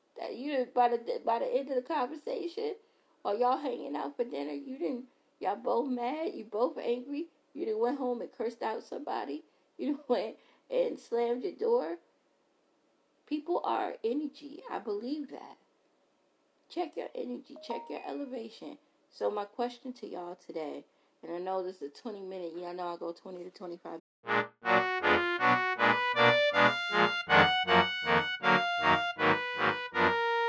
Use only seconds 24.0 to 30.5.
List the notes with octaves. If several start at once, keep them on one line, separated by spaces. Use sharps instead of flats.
A#2 G#3 D4
A#2 F#3 D4 F#4
F2 F3 G#3 B3 D4 F4
B2 F#3 B3 D4 F#4
A#2 G#3 D4 B4
B2 A#3 D4 D5
B2 G#3 B3 D4 F5
A#2 F3 G#3
F2 D#3 G#3 D4 F#5
F#2 F3 A#3 F#5
F2 D#3 A#3
D3 F#3 A#3 F5
F#2 D#3 F#3 A#3
G#2 D#3 F#3 A#3 B4
G#2 D#3 F#3 A#3
F#2 F3 B3 D4 A#4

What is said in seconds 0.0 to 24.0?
That you by the by the end of the conversation, or y'all hanging out for dinner, you didn't y'all both mad, you both angry, you didn't went home and cursed out somebody, you didn't went and slammed your door. People are energy. I believe that. Check your energy, check your elevation. So my question to y'all today, and I know this is a 20 minute, y'all know I go 20 to 25